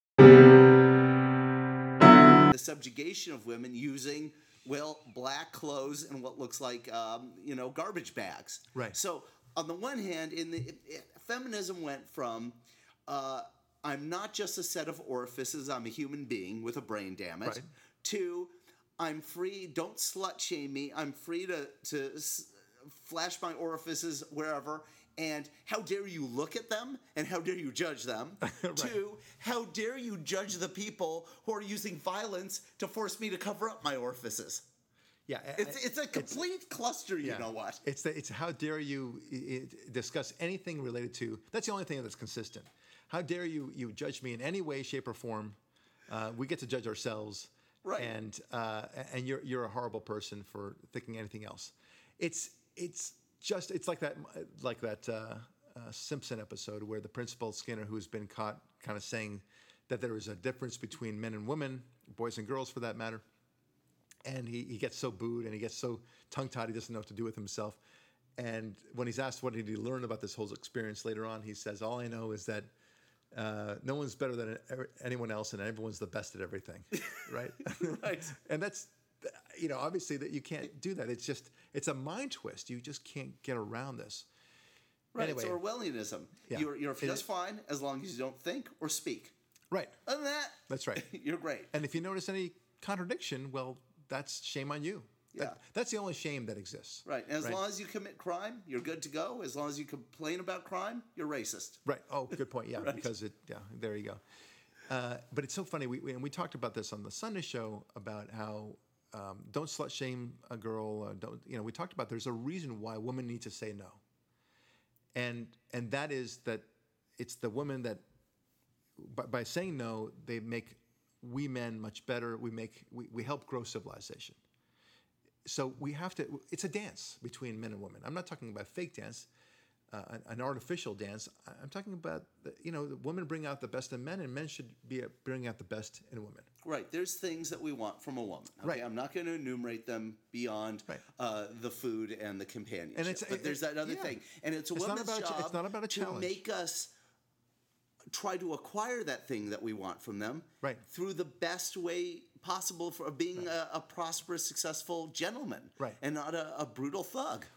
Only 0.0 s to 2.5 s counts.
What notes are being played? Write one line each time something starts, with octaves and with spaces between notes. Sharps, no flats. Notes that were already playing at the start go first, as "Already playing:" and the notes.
C3 G3 B3
D3 F#3 B3 E4